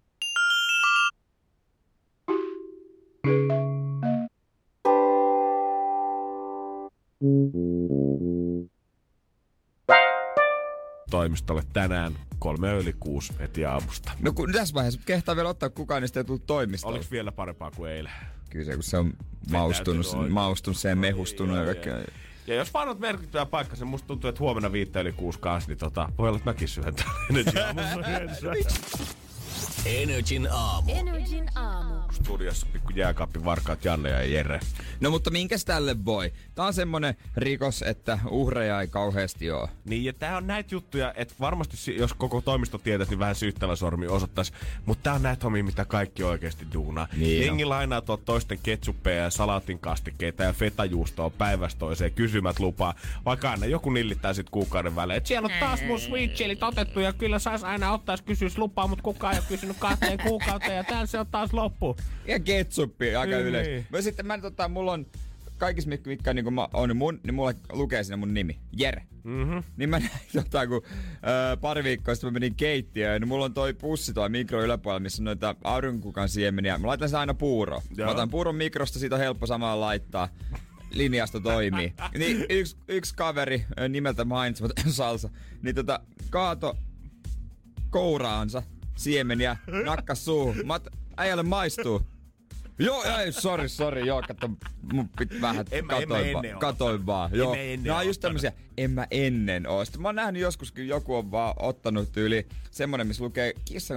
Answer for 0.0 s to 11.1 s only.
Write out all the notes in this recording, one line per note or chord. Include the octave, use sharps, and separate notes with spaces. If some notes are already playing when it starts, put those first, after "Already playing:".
F7
F6
G7
E7
D6
F7
E4 F#4 G4
C#3 D#4 G#4 B4
E5
A#3 D#5
D4 G4 B4 C5
C#3
F2
C#2
F2
C5 D#5 F5 F#5 A#5
D5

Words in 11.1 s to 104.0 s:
toimistolle tänään. Kolme yli kuusi heti aamusta. No kun tässä vaiheessa kehtaa vielä ottaa kukaan, niin sitä ei tullut toimistolle. Oliko vielä parempaa kuin eilen? Kyllä se, kun se on maustunut, maustunut se ja mehustunut ja Joo, joo. Ja jos vaan on merkittävä paikka, se musta tuntuu, että huomenna viittä yli kuusi kanssa, niin tota, voi olla, että mäkin syön täällä Energy. Energin aamu. Energin aamu. Studiossa pikku jääkaappi varkaat Janne ja Jere. No mutta minkäs tälle voi? Tää on semmonen rikos, että uhreja ei kauheasti oo. Niin, ja tää on näitä juttuja, että varmasti jos koko toimisto tietäisi, niin vähän syyttävä sormi osoittaisi. Mutta tää on näitä hommia, mitä kaikki oikeasti duunaa. Niin Jengi lainaa tuot toisten ketsuppeja ja salaatin kastikkeita ja fetajuustoa päivästä toiseen kysymät lupaa. Vaikka aina joku nillittää sit kuukauden välein. Et siellä on taas mun sweet chillit otettu ja kyllä sais aina ottaa, jos kysyis lupaa, mutta kukaan ei kysynyt kahteen kuukauteen ja täällä se on taas loppu. Ja ketsuppi aika Niin, niin. Mä sitten mä tota, mulla on kaikissa mitkä, mitkä niin mä on mun, niin mulla lukee siinä mun nimi. Jere. Mm-hmm. Niin mä näin jotain, kun ö, pari viikkoa sitten mä menin keittiöön, niin mulla on toi pussi toi mikro yläpuolella, missä on noita aurinkokukan siemeniä. Mä laitan sen aina puuroon. Joo. Mä otan puuron mikrosta, siitä on helppo samalla laittaa. Linjasto toimii. niin yksi, yksi kaveri nimeltä mainitsematta Salsa, niin tota kaato kouraansa siemeniä, nakkas suuhun. Mä oot, äijälle maistuu. Joo, ei, sori, sori, joo, kato, mun pit vähän En mä- en mä katoin, ennen va- katoin vaan. En Joo, mä ennen nämä on just tämmösiä, en mä ennen oo. Sitten mä oon nähnyt joskus, kun joku on vaan ottanut tyyli semmonen, missä lukee kissan